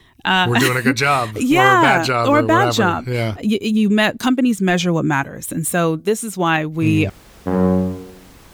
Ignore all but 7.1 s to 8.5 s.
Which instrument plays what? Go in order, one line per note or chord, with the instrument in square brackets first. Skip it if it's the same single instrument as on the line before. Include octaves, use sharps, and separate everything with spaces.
[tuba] F#2